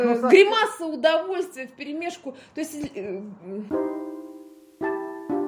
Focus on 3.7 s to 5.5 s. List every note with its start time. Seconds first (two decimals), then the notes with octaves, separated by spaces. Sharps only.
3.71 D#4 E4 G4 C5
4.81 E4 G4 A5
5.30 D4 F4 G4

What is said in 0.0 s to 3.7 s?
ну, гримаса удовольствия в перемешку, то есть, э,